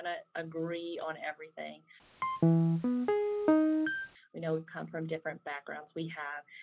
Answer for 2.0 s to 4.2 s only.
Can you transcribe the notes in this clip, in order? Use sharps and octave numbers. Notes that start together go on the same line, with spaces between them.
C6
E3
B3
G#4
D#4
G6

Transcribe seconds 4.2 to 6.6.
We know we've come from different backgrounds. We have